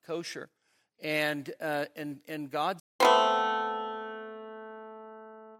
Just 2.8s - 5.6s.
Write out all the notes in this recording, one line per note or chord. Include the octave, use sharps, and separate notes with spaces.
A3 B3 C4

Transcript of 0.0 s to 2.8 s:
kosher." And uh, and and God